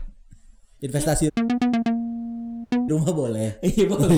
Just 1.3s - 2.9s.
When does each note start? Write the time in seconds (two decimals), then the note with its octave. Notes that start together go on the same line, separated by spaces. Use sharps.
1.37 A#3
1.50 B3
1.62 B3
1.73 A#3
1.86 A#3
2.72 B3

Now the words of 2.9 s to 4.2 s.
rumah boleh. Iya boleh.